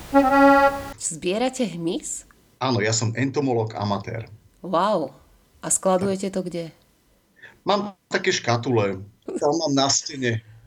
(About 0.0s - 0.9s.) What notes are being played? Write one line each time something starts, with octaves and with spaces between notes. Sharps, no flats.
C#4
C4
C#4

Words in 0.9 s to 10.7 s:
Zbierate hmyz? Áno, ja som entomolog amatér. Wow. A skladujete to kde? Mám také škatule. Tam mám na stene.